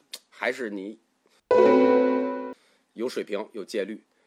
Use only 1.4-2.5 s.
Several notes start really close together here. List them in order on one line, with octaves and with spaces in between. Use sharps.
B4 A3 F#4 C#4 C4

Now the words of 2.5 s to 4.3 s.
有水平、有戒律。”